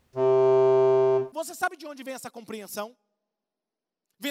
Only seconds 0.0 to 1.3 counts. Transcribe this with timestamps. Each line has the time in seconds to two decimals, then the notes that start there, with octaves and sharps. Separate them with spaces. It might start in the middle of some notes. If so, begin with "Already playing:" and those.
0.15 C3